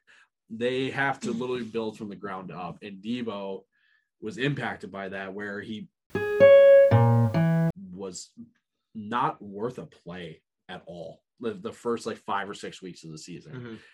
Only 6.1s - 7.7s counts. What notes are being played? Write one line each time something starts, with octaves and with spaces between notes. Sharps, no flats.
G#4
C#5
A#2
E3